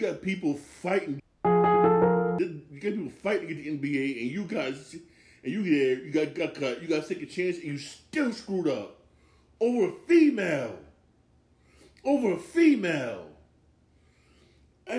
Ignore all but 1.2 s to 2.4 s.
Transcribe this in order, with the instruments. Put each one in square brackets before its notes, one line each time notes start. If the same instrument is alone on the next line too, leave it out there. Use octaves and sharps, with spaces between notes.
[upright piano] F3 G#4
G#4
F3
A4
F3 A#4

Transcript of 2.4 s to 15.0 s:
You got people fighting to get the NBA, and you guys and you get there, you got got cut, you got to take a chance, and you still screwed up over a female, over a female. I